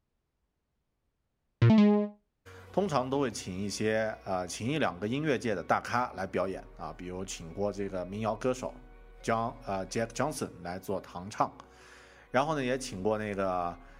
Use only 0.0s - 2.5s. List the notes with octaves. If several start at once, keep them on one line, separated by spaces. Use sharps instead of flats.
A#2
A3
G#3